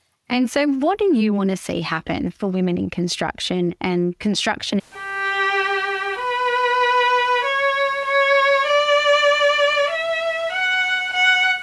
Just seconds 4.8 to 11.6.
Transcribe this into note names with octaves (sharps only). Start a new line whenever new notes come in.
G4
B4
C#5
C#5
D5
E5
F#5
F#5